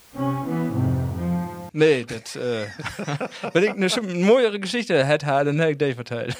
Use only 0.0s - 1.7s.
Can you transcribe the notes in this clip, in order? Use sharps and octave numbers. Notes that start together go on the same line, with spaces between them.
C3 C#4
E3 B3
F2 G#2 C3
F3